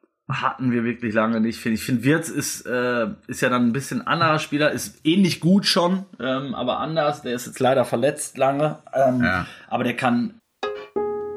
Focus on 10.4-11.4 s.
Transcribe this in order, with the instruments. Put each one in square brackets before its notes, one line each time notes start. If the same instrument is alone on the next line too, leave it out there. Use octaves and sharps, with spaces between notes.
[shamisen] G#4 C5
[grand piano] G#4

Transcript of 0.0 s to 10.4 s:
hatten wir wirklich lange nicht. Finde ich finde Wirtz ist äh, ist ja dann ein bisschen anderer Spieler, ist ähnlich gut schon, ähm, aber anders. Der ist jetzt leider verletzt lange, ähm, ja. aber der kann.